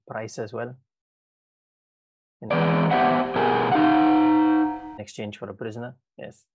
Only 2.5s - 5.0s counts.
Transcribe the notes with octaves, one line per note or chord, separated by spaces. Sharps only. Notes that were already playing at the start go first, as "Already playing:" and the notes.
E3 G#3 B3 D5
B3 G4 C5 E5 F#5
B2 G4 G#4 A#4 G#5
D#4 F5 F#5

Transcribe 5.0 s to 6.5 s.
exchange for a prisoner. Yes.